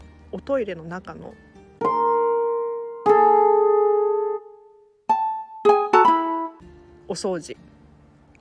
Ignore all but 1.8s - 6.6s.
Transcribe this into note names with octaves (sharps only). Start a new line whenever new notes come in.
A#4 C6
G#4 A4
A5
G#4 G#5
F#4 A4 A5 A#5
E4 B5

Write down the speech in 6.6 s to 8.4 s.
お掃除。